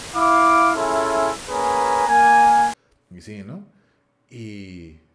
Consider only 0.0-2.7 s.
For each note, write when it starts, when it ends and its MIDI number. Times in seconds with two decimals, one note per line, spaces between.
0.15 0.72 64
0.15 0.72 77
0.15 0.72 86
0.76 1.32 61
0.76 1.32 64
0.76 1.32 65
0.76 1.32 68
0.76 1.32 69
0.76 1.32 76
1.49 2.05 58
1.49 2.05 61
1.49 2.05 68
1.49 2.05 71
1.49 2.05 80
1.49 2.05 82
2.09 2.69 58
2.09 2.69 80